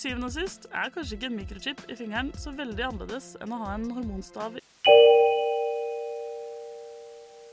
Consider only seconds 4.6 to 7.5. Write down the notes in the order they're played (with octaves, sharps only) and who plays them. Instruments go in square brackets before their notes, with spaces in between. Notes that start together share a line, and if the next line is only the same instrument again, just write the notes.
[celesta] A#4 D5 G5 D#7 F#7